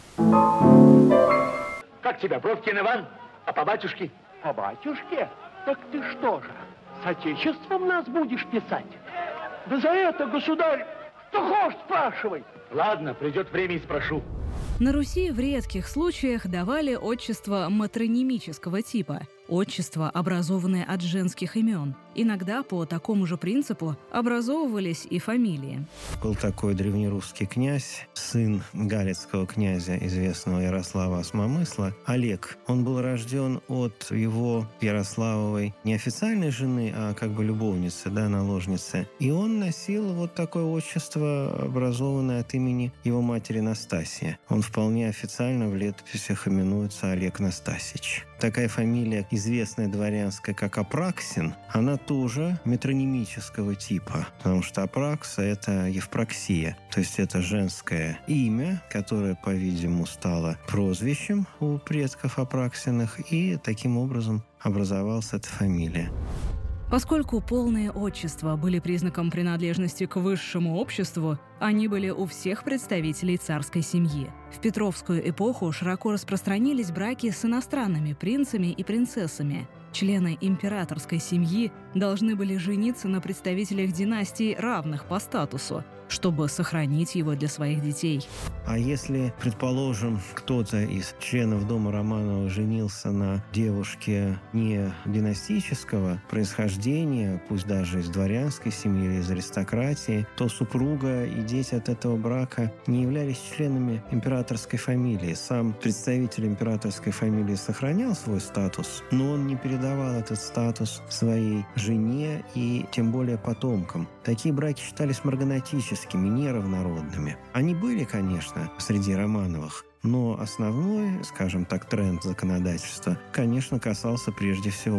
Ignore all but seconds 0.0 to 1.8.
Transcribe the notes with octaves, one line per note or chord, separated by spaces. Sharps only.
E3 A3
C#5 A5 C6 D#6
D3 F#3 A3 C4 E4 F#4
C5 D5 E5 B5
C#6 E6 C7